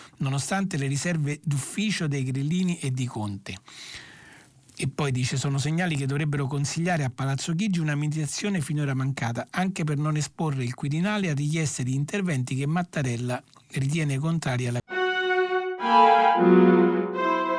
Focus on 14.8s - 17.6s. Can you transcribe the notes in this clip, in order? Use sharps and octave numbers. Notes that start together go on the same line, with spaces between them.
F#4 F#5
A#3 A4 F5 G5 G#5 B5
F#3 G#3 B3 F4
E4 C5